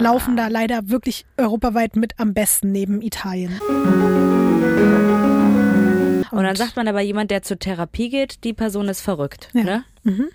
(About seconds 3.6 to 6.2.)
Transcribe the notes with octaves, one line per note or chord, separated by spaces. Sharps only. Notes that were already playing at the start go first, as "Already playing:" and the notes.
Already playing: G#4
C#4
F#3
G#4
C#4
A#3
E3
B3
G#3
C#5
G#4
C#4
G#2
B3
F#3
F#4
C#4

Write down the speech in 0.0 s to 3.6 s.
laufen da leider wirklich europaweit mit am besten neben Italien.